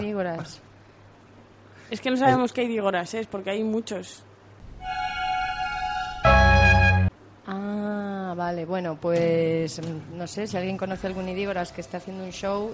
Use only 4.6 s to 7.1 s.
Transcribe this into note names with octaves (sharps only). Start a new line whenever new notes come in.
F#5 G#5 F6
C2 F#2 C#5 E5 G#5